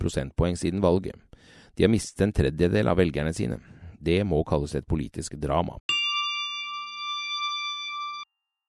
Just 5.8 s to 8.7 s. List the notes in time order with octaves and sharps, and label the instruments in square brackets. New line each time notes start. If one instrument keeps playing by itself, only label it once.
[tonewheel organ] D6 [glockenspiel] F7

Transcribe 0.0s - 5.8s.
prosentpoeng siden valget. De har mistet en tredjedel av velgerne sine. Det må kalles et politisk drama,